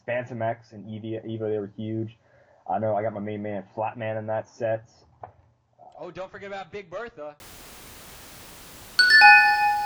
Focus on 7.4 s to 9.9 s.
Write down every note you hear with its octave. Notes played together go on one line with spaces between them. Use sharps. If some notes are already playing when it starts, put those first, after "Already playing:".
F#6
A6
G#5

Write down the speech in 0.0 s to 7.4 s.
Phantomex and Eva, Eva, they were huge. I know I got my main man Flatman in that set. Oh, don't forget about Big Bertha.